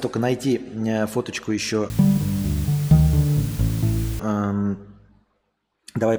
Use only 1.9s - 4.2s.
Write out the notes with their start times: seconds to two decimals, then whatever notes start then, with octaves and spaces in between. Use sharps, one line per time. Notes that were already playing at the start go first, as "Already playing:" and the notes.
Already playing: A1
1.98 D3 G3
2.21 G2
2.44 D2
2.68 D3
2.91 D2 D#3
3.13 D3
3.36 A1
3.59 A1
3.82 A2